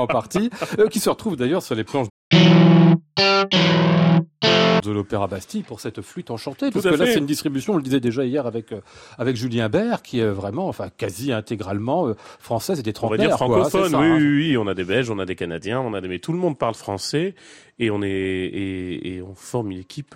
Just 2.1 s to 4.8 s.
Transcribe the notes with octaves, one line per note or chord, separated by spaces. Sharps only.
E3 F#3
G3
E3 F#3
F3 A3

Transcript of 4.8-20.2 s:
de l'Opéra Bastille pour cette flûte enchantée. Parce que là, c'est une distribution, on le disait déjà hier avec euh, avec Julien Bert, qui est vraiment, enfin, quasi intégralement euh, française et des On va dire francophone. Ça, oui, hein. oui, oui, on a des Belges, on a des Canadiens, on a des, mais tout le monde parle français et on est et, et on forme une équipe